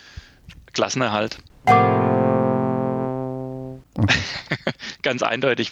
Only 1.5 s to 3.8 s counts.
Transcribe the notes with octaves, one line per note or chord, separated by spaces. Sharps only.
A2 C3 F3 A#3 F#5 D6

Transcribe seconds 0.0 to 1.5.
Klassenerhalt.